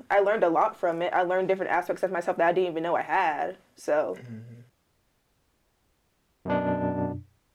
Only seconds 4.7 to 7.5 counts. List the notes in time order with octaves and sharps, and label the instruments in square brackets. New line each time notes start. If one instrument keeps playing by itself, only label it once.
[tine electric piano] F#2 B2 D4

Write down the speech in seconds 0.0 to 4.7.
I learned a lot from it. I learned different aspects of myself that I didn't even know I had. So,